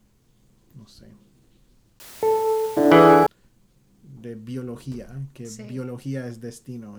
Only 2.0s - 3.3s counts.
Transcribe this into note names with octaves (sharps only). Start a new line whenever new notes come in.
A4
D3 D4 E4
E3 G#4